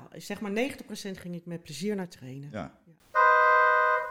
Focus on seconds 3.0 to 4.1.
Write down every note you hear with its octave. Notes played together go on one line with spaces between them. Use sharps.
B4 C5 D#5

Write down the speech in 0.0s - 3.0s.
zeg maar 90% ging ik met plezier naar trainen. Ja. Ja.